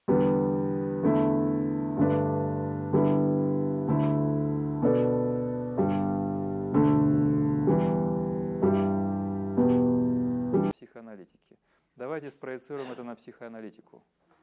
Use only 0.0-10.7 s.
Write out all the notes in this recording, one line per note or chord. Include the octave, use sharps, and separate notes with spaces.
E2 D3 G3 B3
E2 D3 A3 E4
G2 D3 A3 D4 B4
D3 G3 B3 E4
D2 D3 A3 E4
B2 B3 D4 A4 D5
G1 G2 G3
E1 D2 D3 A3
E2 E3 G3
G2 G3 E4 G4
E2 B2 B3 G4
E3 G3 D4